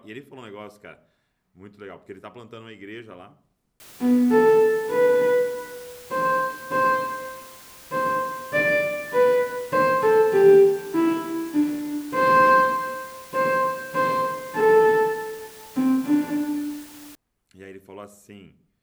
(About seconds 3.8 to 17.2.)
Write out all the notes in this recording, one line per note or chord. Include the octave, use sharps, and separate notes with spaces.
B3
A4
B4
C5
C5
C5
D5
B4
C5
A4
G4
E4
D4
C5
C5
C5
A4
C4
D4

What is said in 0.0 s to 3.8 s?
E ele falou um negócio, cara, muito legal. Porque ele tá plantando uma igreja lá.